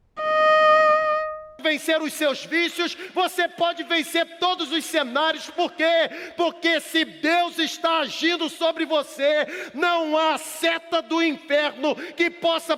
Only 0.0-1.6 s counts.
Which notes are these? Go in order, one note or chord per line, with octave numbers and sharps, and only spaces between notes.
D#5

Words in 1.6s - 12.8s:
vencer os seus vícios, você pode vencer todos os cenários, por quê? Porque se Deus está agindo sobre você, não há seta do inferno que possa